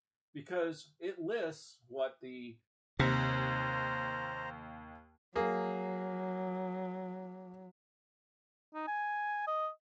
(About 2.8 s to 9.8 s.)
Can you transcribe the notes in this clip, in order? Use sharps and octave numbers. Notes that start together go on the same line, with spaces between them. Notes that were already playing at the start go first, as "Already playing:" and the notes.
D#2 C3 C5 A#5
F#3 A#3 G#4
D#4
G#5
D#5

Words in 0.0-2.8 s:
because it lists what the